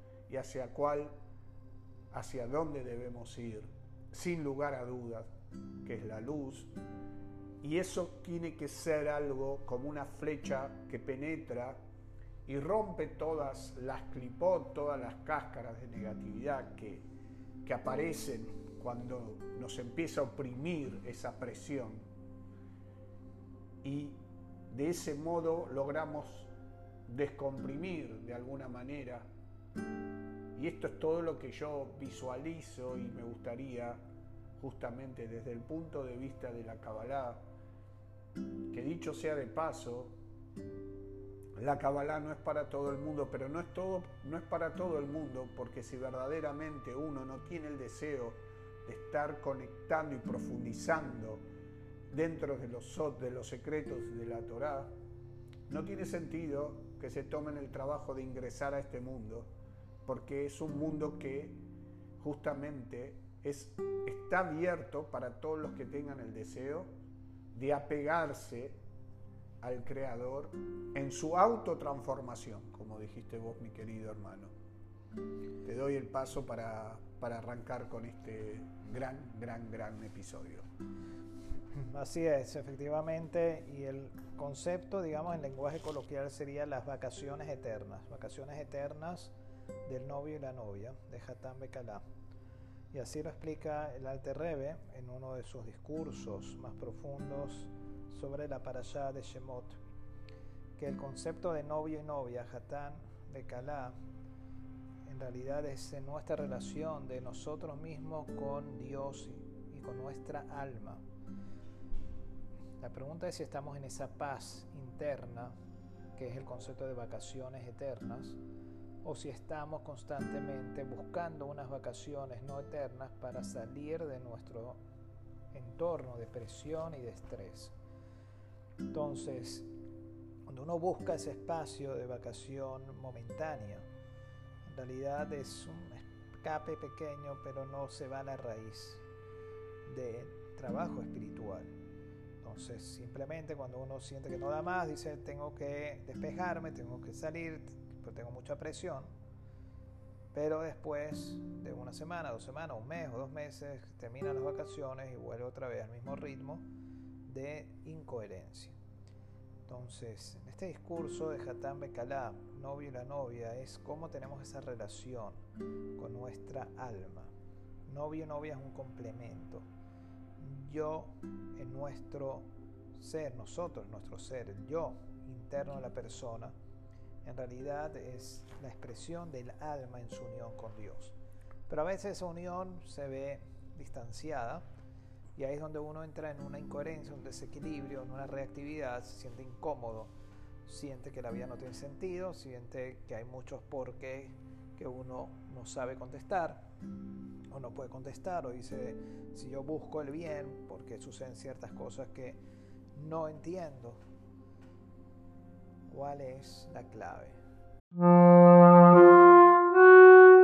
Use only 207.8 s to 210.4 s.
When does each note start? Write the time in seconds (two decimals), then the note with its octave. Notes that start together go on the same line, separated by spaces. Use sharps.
207.94 F3
208.94 F4
209.69 F#4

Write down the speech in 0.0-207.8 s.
y hacia cuál, hacia dónde debemos ir, sin lugar a dudas, que es la luz. Y eso tiene que ser algo como una flecha que penetra y rompe todas las clipot, todas las cáscaras de negatividad que que aparecen cuando nos empieza a oprimir esa presión. Y de ese modo logramos descomprimir de alguna manera. Y esto es todo lo que yo visualizo y me gustaría justamente desde el punto de vista de la Kabbalah, que dicho sea de paso, la Kabbalah no es para todo el mundo, pero no es, todo, no es para todo el mundo, porque si verdaderamente uno no tiene el deseo de estar conectando y profundizando dentro de los, de los secretos de la Torá, no tiene sentido que se tomen el trabajo de ingresar a este mundo, porque es un mundo que justamente es, está abierto para todos los que tengan el deseo de apegarse al Creador en su autotransformación, como dijiste vos, mi querido hermano. Te doy el paso para, para arrancar con este gran, gran, gran episodio. Así es, efectivamente, y el concepto, digamos, en lenguaje coloquial sería las vacaciones eternas, vacaciones eternas del novio y la novia, de Hatam Bekalá. Y así lo explica el Alter Rebbe en uno de sus discursos más profundos sobre la parashá de Shemot, que el concepto de novio y novia, Hatán de Kalá, en realidad es nuestra relación de nosotros mismos con Dios y con nuestra alma. La pregunta es si estamos en esa paz interna, que es el concepto de vacaciones eternas, o si estamos constantemente buscando unas vacaciones no eternas para salir de nuestro entorno de presión y de estrés. Entonces, cuando uno busca ese espacio de vacación momentánea, en realidad es un escape pequeño, pero no se va a la raíz de trabajo espiritual. Entonces, simplemente cuando uno siente que no da más, dice, tengo que despejarme, tengo que salir, pero tengo mucha presión. Pero después de una semana, dos semanas, un mes o dos meses, terminan las vacaciones y vuelve otra vez al mismo ritmo de incoherencia. Entonces, en este discurso de Hatán Bekalá, novio y la novia, es cómo tenemos esa relación con nuestra alma. Novio y novia es un complemento. Yo en nuestro ser, nosotros, nuestro ser, el yo interno de la persona, en realidad es la expresión del alma en su unión con Dios. Pero a veces esa unión se ve distanciada y ahí es donde uno entra en una incoherencia, un desequilibrio, en una reactividad, se siente incómodo, siente que la vida no tiene sentido, siente que hay muchos por qué que uno no sabe contestar o no puede contestar o dice, si yo busco el bien, porque suceden ciertas cosas que no entiendo, ¿cuál es la clave?